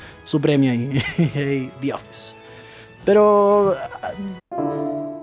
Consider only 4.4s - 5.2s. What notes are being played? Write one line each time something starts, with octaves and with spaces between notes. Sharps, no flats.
F4
D3 E4